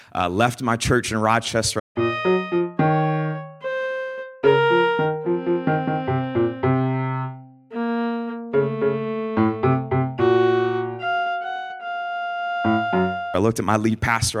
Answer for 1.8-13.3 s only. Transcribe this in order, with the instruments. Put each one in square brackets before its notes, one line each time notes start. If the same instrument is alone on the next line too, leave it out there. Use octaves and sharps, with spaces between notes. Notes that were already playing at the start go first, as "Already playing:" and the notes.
[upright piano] A#2 [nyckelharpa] D#5
[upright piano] F#3
F3
[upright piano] D#3 [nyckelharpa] C#5
[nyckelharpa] C5
[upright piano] C#3 [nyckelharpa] A#4
[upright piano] F3
D#3
[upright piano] F3 [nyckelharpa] C4
[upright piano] F3
D#3
D#3
C3
A#2
C3
[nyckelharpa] A#3
[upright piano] C#3 [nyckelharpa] A3
[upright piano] C#3
A2
C3
C3
[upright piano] A#2 [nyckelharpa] F#4
[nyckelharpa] F5
F#5
F5
[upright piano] A2
F#2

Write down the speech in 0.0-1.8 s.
Uh, left my church in Rochester.